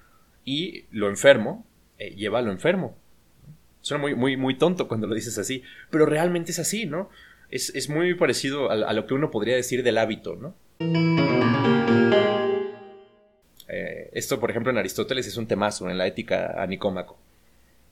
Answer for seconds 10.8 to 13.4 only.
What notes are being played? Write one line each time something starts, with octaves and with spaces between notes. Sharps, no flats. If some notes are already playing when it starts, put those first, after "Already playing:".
Already playing: E3 A#4
E4
C#3 E4
B2
A#2 D#3
C#3
A#3 G4
A#2 A#3
G#3 G4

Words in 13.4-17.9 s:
Eh, esto, por ejemplo, en Aristóteles es un temazo en la ética a Nicómaco.